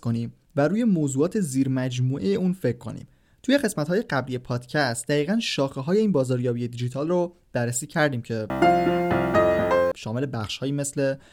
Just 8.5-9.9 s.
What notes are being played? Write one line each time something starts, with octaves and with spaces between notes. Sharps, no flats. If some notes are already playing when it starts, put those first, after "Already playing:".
Already playing: C2
F3 F5
F3
C2
F2 D#5
F2
C5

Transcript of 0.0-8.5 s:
کنیم و روی موضوعات زیر مجموعه اون فکر کنیم. توی قسمت های قبلی پادکست دقیقا شاخه های این بازاریابی دیجیتال رو بررسی کردیم که